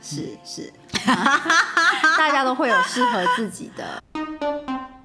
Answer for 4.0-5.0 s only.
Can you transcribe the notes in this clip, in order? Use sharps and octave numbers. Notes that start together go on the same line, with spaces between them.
D#4
D4
C4